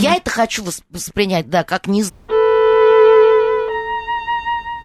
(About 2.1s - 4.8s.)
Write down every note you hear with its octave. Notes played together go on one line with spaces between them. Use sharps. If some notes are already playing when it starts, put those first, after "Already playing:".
A4 B4
A#5